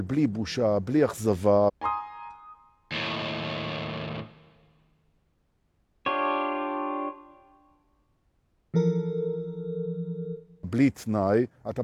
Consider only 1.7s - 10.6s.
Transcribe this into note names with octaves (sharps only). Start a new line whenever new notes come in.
G#5 A#5 C6 D#6
D#2 A2
D4 F4 G4 C#5
E3 F3 A4 A#4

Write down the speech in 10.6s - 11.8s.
בלי תנאי, אתה